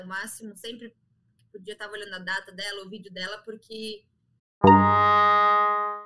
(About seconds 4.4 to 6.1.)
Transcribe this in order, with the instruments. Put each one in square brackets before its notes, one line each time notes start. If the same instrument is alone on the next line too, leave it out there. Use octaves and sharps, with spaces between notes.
[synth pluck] G2 A#5 [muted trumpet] G#3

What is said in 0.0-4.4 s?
O máximo, sempre podia estar olhando a data dela, o vídeo dela, porque,